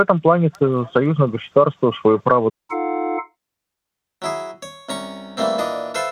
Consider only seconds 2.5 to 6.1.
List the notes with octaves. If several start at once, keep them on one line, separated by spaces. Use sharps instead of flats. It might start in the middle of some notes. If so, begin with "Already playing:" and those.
D#4 F4 A4 F5 F#5
F#3 E4 G#4
C#5
C2 C#4 A#5 C#6
E3 G3 A3 A#3 C4
A#2 E3 D4 D#5
F4 A4 B4 C5 E5 C6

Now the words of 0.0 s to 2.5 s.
этом плане союзное государство свое право